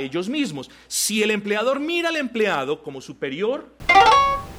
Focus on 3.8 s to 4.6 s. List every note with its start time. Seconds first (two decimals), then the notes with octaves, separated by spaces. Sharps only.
3.89 F4
3.95 G4
4.00 A#4
4.06 A4
4.11 C#5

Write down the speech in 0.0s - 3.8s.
ellos mismos. Si el empleador mira al empleado como superior